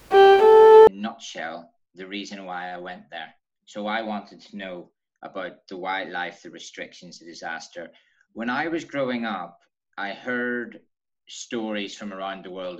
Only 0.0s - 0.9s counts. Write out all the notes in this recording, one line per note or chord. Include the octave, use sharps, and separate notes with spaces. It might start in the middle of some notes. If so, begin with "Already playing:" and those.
G4
A4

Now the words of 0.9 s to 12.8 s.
nutshell, the reason why I went there. So I wanted to know about the wildlife, the restrictions, the disaster. When I was growing up, I heard stories from around the world